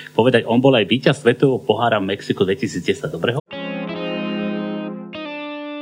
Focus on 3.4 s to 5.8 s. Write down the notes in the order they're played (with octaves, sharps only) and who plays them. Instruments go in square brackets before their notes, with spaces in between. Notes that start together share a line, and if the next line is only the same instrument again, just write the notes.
[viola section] F3 G#3 C4 [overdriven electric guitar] C#4
[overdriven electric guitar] E4
D#4
D#4
D4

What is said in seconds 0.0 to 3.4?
povedať, on bol aj víťaz Svetového pohára v Mexiku 2010, dobre ho?